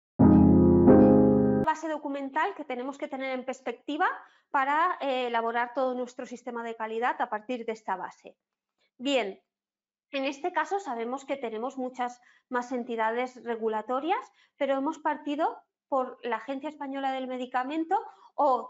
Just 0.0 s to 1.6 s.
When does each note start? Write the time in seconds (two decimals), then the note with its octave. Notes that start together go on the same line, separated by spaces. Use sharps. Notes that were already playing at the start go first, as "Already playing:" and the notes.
0.19 F2 C#3 F3 G#3 D#4
0.87 C#3 G#3 C4 D#4 G4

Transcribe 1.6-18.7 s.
base documental que tenemos que tener en perspectiva para eh, elaborar todo nuestro sistema de calidad a partir de esta base. Bien, En este caso sabemos que tenemos muchas más entidades regulatorias, pero hemos partido por la Agencia Española del Medicamento o